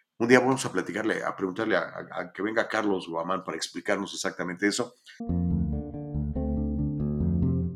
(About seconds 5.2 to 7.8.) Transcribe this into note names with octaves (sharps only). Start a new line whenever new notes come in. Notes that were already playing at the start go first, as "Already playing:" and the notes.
Already playing: A#3
F2
D2
D3
D3
D2
D2 A3 C4
D3
D3
D2
F2
C3